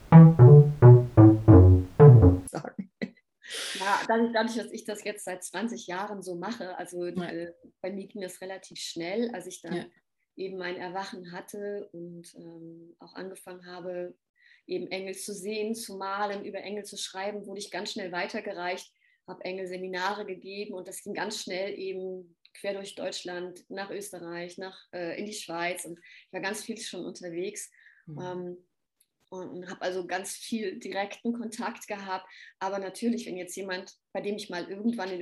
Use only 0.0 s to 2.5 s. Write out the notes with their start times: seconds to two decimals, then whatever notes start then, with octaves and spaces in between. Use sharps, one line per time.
0.12 E3
0.39 B2
0.47 D3
0.82 B2
1.17 A2
1.48 A2
1.52 F#2
2.00 D3
2.07 B2
2.15 A2
2.22 F#2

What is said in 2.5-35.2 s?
sagen. Ja, dadurch, dadurch, dass ich das jetzt seit 20 Jahren so mache, also ja. äh, bei mir ging das relativ schnell, als ich dann ja. eben mein Erwachen hatte und ähm, auch angefangen habe, eben Engel zu sehen, zu malen, über Engel zu schreiben, wurde ich ganz schnell weitergereicht, habe Engel-Seminare gegeben und das ging ganz schnell eben quer durch Deutschland, nach Österreich, nach, äh, in die Schweiz und ich war ganz viel schon unterwegs. Mhm. Ähm, und habe also ganz viel direkten Kontakt gehabt. Aber natürlich, wenn jetzt jemand, bei dem ich mal irgendwann in